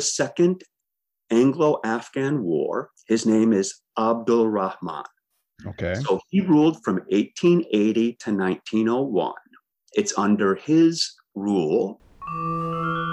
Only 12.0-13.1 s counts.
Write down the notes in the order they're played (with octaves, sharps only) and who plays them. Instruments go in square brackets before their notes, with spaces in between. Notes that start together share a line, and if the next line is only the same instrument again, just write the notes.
[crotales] C#6
[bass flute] E3 [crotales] D6
[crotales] D#6
E6
F6
F#6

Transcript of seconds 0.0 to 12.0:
second Anglo Afghan War. His name is Abdul Rahman. Okay. So he ruled from 1880 to 1901. It's under his rule